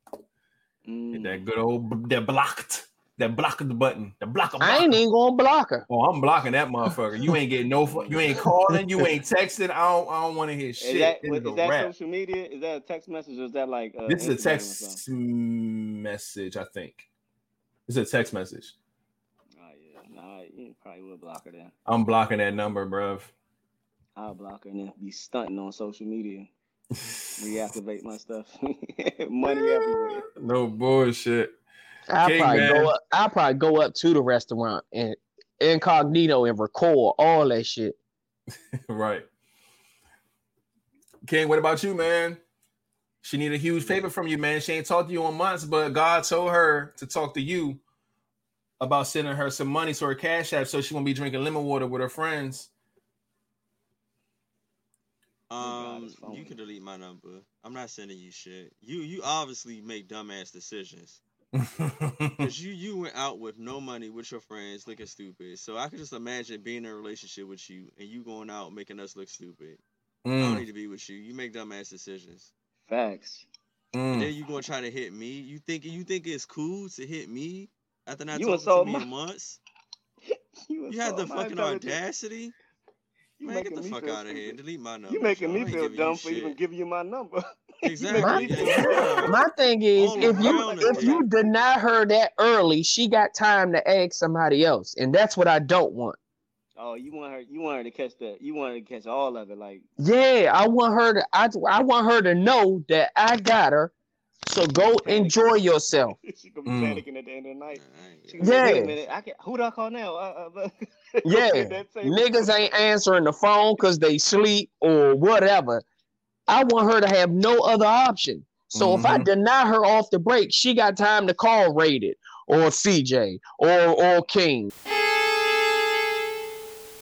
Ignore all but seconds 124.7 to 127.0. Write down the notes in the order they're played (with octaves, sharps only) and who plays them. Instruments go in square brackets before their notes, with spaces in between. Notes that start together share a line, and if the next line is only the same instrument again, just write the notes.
[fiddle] G#4 A4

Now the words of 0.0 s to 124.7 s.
Mm. hit that good old that blocked, that block of the button, the block of I ain't even gonna block her. Oh, I'm blocking that motherfucker. You ain't getting no. fu- You ain't calling. You ain't texting. I don't. I don't want to hear shit. that, It what- is a is that wrap. social media? Is that a text message or is that like uh, This is a Instagram or something? text message. I think it's a text message. Oh yeah, nah, you probably would block her then. I'm blocking that number, bruv. I'll block her and then be stunting on social media. Reactivate my stuff. Money everywhere. no bullshit. I'll King, probably man. go up. I'll probably go up to the restaurant and incognito and record all that shit. right. King, what about you, man? She need a huge favor from you, man. She ain't talked to you in months, but God told her to talk to you about sending her some money to her cash app so she won't be drinking lemon water with her friends. Um, you can delete my number. I'm not sending you shit. You you obviously make dumbass decisions. Cause you you went out with no money with your friends looking stupid. So I could just imagine being in a relationship with you and you going out making us look stupid. I don't Mm, need to be with you. You make dumbass decisions. Facts. And mm. then you gonna try to hit me. You think you think it's cool to hit me after not You talking to insult me my- in months? You, You had the fucking audacity. You Man, get making the me fuck feel out of here. stupid. Delete my number. You making me feel dumb for shit. even giving you my number. Exactly. My, making me Yeah, feel yeah. dumb. my thing is, All if you if it. you deny her that early, she got time to ask somebody else, and that's what I don't want. Oh, you want her? You want her to catch that? You want her to catch all of it? Like, Yeah, I want her to. I I want her to know that I got her. So go enjoy yourself. she gonna be Mm. panicking at the end of the night. Nah, I ain't She giving gonna be Yeah. minute, I can Who do I call now? Uh, uh, Yeah, hit that table. niggas ain't answering the phone because they sleep or whatever. I want her to have no other option. So if I Mhm. deny her off the break, she got time to call Rated or CJ or or King.